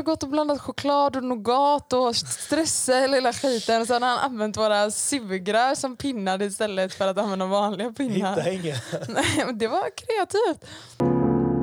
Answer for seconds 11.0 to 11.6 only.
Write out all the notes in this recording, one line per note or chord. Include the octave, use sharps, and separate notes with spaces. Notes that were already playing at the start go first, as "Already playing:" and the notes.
Already playing: D2 C#3 F3 B3
D2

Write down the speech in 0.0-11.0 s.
gått och blandat choklad och nougat och strössel hela skiten. Sen har han använt våra sugrör som pinnar istället för att använda vanliga pinnar. Hitta inga. Nej, men det var kreativt.